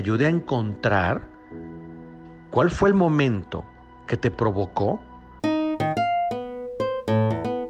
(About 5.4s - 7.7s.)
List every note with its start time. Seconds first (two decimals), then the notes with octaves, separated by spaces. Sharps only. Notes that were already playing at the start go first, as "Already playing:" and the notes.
5.44 D#4
5.80 D#3
5.97 F5
6.31 B3
6.80 C5
7.08 A2
7.30 E2
7.44 B3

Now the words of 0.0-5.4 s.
ayude a encontrar cuál fue el momento que te provocó